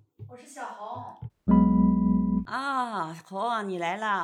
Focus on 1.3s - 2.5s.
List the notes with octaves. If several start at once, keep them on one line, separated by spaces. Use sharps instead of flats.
A#1 F#3 G#3 B3 B5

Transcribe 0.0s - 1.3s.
我是小红。